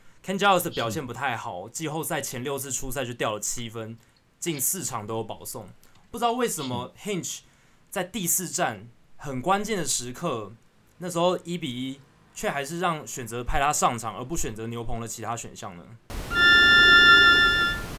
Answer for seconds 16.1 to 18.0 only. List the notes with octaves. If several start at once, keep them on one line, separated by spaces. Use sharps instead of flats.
F6 A6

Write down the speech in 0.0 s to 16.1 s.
Ken Giles 的表现不太好，季后赛前六次出赛就掉了七分，近四场都有保送。不知道为什么 Hinch 在第四战。很关键的时刻，那时候一比一，却还是让选择派他上场，而不选择牛棚的其他选项呢？